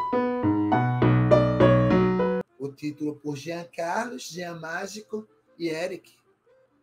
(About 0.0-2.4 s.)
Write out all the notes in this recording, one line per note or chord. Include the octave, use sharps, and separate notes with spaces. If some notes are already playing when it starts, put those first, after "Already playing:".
Already playing: B5
B3
G#2
B2 F#5
B1
B1 D5
B1 C#5
F#3
B4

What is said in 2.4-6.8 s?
o título por Jean Carlos, Jean Mágico e Eric